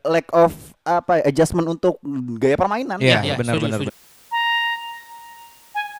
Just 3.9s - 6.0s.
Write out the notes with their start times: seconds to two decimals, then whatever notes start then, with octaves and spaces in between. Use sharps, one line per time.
4.32 A#5
5.75 G#5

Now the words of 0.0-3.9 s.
lack of apa ya, adjustment untuk gaya permainan. Iya, iya, benar setuju, benar setuju.